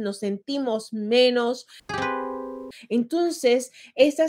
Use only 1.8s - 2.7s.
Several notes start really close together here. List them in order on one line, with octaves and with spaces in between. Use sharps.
G#4 G4 C4 B4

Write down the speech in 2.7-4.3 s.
Entonces, esta